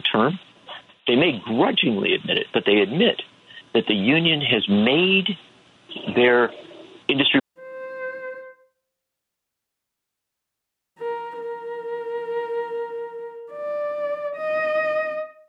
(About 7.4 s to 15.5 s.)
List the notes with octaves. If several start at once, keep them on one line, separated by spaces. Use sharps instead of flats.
C5
A#4
A#4
D5
D#5